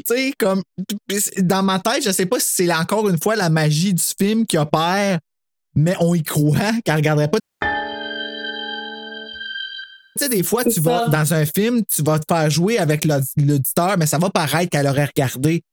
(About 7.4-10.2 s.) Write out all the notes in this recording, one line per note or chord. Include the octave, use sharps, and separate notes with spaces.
A3 D4 G#4 G#5 G6 A6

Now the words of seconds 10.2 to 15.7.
Tu sais, des fois, tu vas dans un film, tu vas te faire jouer avec l'audi- l'auditeur, mais ça va paraître qu'elle aurait regardé.